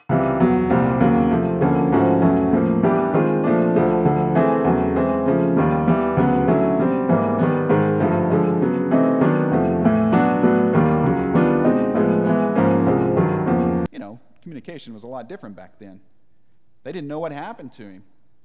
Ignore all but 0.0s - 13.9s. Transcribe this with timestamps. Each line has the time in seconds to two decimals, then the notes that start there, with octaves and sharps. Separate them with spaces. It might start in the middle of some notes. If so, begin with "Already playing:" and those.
0.09 C#2 C3 E3 G3
0.40 E2 B2 F#3
0.70 C2 A#2 G3 C4
1.00 D#2 C#3 F#3 A#3
1.31 C3 F3 A3 C4
1.61 D2 D3 F3 A#3 C#4
1.92 G#2 F3 A3 C#4 F#4
2.22 E2 B2 F#3 A3 C#4
2.53 A2 F3 A#3
2.83 E3 G3 B3 D4 G4
3.14 D#3 G#3 C4 F4
3.44 A#2 F3 A3 D4
3.74 D2 D3 F3 A3
4.05 D2 D3 F3
4.35 E3 A3 C4 E4 G#4
4.65 E2 C#3 F#3 A3
4.96 E3 G#3 C4
5.26 C#3 F3 A3
5.57 D#2 D#3 G3
5.87 E3 G3 B3
6.17 D2 C#3 F#3 B3
6.47 D3 F#3 A3 C#4 E4
6.78 B2 G3 C4
7.09 G#2 E3 G3 A#3
7.39 D#3 G3 B3
7.69 G#2 D#3 G#3
8.00 G2 D3 F3 A3
8.30 D3 F3 G#3
8.61 C#3 F#3 B3
8.91 C3 E3 A3 C4 D#4
9.21 D#3 F#3 B3 D4
9.51 E2 C3 F3 A3
9.81 A2 E3 A3
10.12 B2 F#3 B3 D4 F#4
10.43 A2 F#3 B3 D4 F#4
10.73 D#2 D#3 G3 A#3
11.04 C#2 C#3 F#3
11.34 D#3 G3 B3 D4 F4
11.64 B2 G#3 C4 D#4
11.95 A2 F3 G#3 B3
12.25 E3 G#3 B3
12.55 G#2 F3 A#3 C#4
12.86 C2 C3 F3 G#3
13.16 G2 D#3 F#3
13.46 E2 C#3 F3 A#3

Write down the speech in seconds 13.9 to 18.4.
You know, communication was a lot different back then. They didn't know what happened to him.